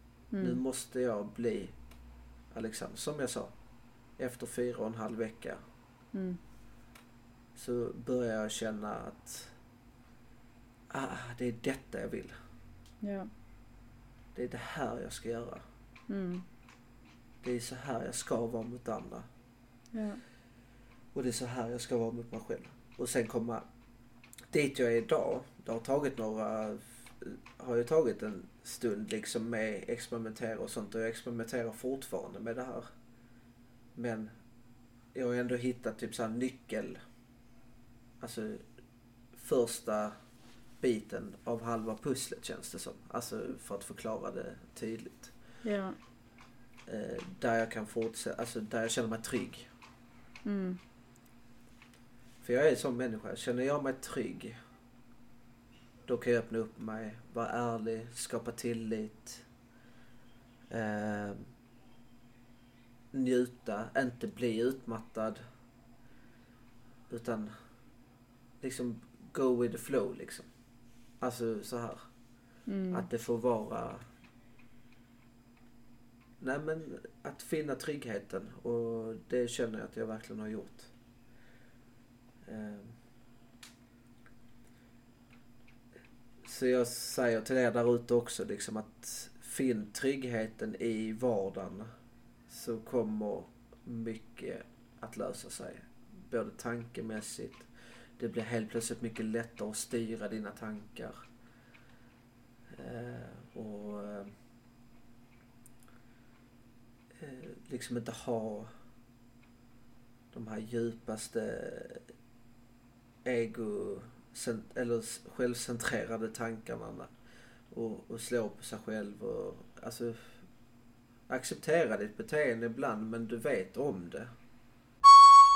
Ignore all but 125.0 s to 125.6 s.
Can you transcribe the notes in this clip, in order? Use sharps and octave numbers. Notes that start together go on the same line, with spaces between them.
C#6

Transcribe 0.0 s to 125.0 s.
Nu Mm. måste jag bli Alexander. Som jag sa. Efter fyra och en halv vecka Mm. så börjar jag känna att ah, det är detta jag vill. Ja. Det är det här jag ska göra. Mm. Det är så här jag ska vara mot andra. Ja. Och det är så här jag ska vara mot mig själv. Och sen komma dit jag är idag. Det har tagit några, har ju tagit en stund liksom med experimentera och sånt. Och jag experimenterar fortfarande med det här. Men jag har ändå hittat typ så nyckel. Alltså första biten av halva pusslet känns det som. Alltså för att förklara det tydligt. Ja. Eh, där jag kan fortsätta, alltså där jag känner mig trygg. Mm. För jag är en sån människa. Känner jag mig trygg. Då kan jag öppna upp mig, vara ärlig, skapa tillit. Eh, njuta, inte bli utmattad. Utan liksom go with the flow liksom. Alltså så här. Mm. Att det får vara... Nej men att finna tryggheten och det känner jag att jag verkligen har gjort. Ehm. Så jag säger till er där ute också liksom att finn tryggheten i vardagen så kommer mycket att lösa sig. Både tankemässigt, det blir helt plötsligt mycket lättare att styra dina tankar. Eh, och eh, eh liksom inte ha de här djupaste ego eller självcentrerade tankarna och, och slå på sig själv och alltså acceptera ditt beteende ibland men du vet om det.